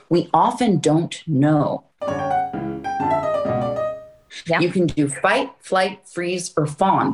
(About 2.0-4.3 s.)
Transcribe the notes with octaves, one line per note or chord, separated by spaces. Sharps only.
D5
F#2 D3 C#5
G5
F#5
C#2 C#3 E3
G5
F2 D3 A5
E5
D#5
D5
C#2 B2 D#5
D5
D#5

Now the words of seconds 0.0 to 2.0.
We often don't know.